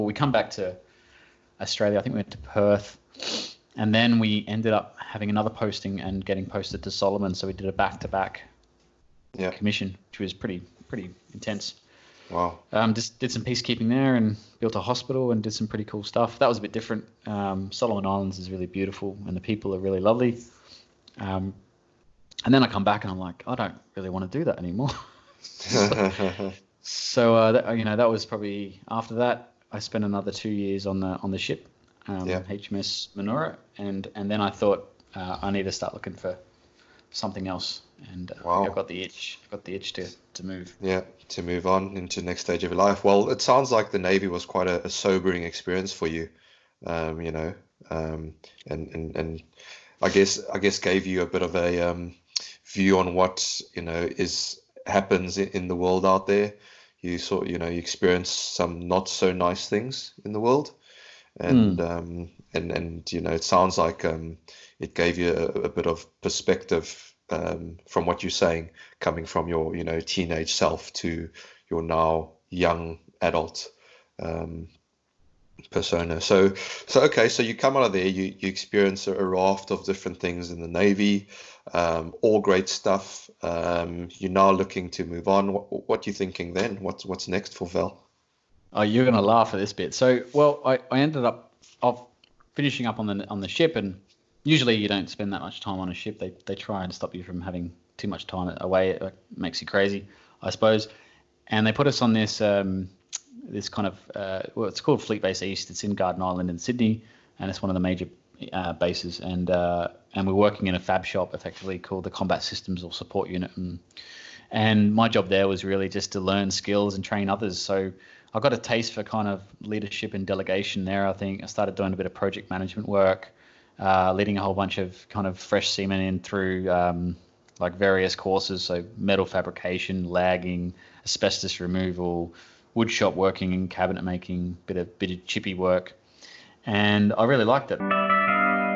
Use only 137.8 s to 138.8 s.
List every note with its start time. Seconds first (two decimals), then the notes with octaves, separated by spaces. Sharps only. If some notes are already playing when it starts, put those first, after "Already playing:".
Already playing: G3 B3 D4
137.91 D5 E5
138.10 D5 E5
138.27 G3 B3 D4 D#5 F5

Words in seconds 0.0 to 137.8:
We come back to Australia. I think we went to Perth, and then we ended up having another posting and getting posted to Solomon. So we did a back-to-back commission, which was pretty pretty intense. Wow. Um, just did some peacekeeping there and built a hospital and did some pretty cool stuff. That was a bit different. Um, Solomon Islands is really beautiful and the people are really lovely. Um, and then I come back and I'm like, I don't really want to do that anymore. so, so uh, that, you know, that was probably after that. I spent another two years on the on the ship, um, yeah. HMS Manoora, and and then I thought uh, I need to start looking for something else and uh, wow. I've got the itch. I've got the itch to, to move. Yeah, to move on into the next stage of your life. Well, it sounds like the Navy was quite a, a sobering experience for you. Um, you know, um, and and and I guess I guess gave you a bit of a um, view on what you know is happens in, the world out there. You saw, you know, you experienced some not so nice things in the world, and mm. um, and and you know, it sounds like um, it gave you a, a bit of perspective um, from what you're saying, coming from your you know teenage self to your now young adult um, persona. So so okay, so you come out of there, you you experience a, raft of different things in the navy, um, all great stuff. Um, you're now looking to move on. What what are you thinking then? What's what's next for Val? Oh, you're gonna laugh at this bit. So well, I, I ended up of finishing up on the on the ship and usually you don't spend that much time on a ship. They they try and stop you from having too much time away. It makes you crazy, I suppose. And they put us on this um, this kind of uh, well, it's called Fleet Base East. It's in Garden Island in Sydney, and it's one of the major uh, bases, and uh, and we're working in a fab shop, effectively called the Combat Systems or Support Unit, and and my job there was really just to learn skills and train others. So I got a taste for kind of leadership and delegation there. I think I started doing a bit of project management work, uh, leading a whole bunch of kind of fresh seamen in through um, like various courses, so metal fabrication, lagging, asbestos removal, wood shop working and cabinet making, bit of bit of chippy work, and I really liked it.